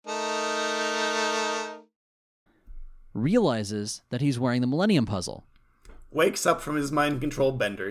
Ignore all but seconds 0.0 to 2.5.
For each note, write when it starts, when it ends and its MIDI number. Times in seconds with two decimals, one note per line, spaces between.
0.07 1.81 57
0.07 1.81 63
0.07 1.81 70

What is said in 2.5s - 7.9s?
Realizes that he's wearing the Millennium Puzzle. Wakes up from his mind control bender.